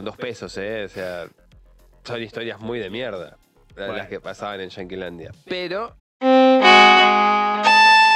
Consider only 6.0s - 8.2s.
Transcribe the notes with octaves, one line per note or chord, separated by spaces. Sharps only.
C4
G#3 F#4
G#3
A5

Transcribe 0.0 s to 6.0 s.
dos pesos, ¿eh? O sea, son historias muy de mierda. Bueno. Las que pasaban en Yanquilandia. Pero